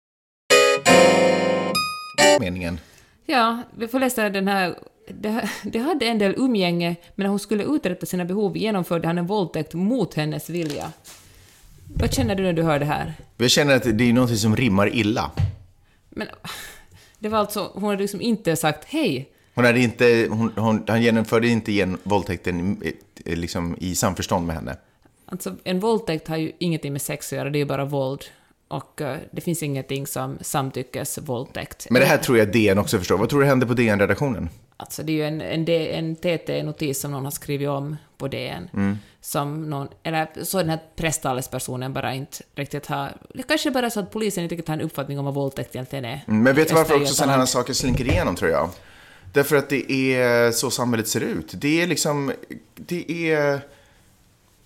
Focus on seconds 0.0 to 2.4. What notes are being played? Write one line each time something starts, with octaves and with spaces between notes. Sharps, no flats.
C#4 G#4 B4 D#5
G#2 E3 F#3 C4 F4 G5
D#6
D4 F#4 G4 D5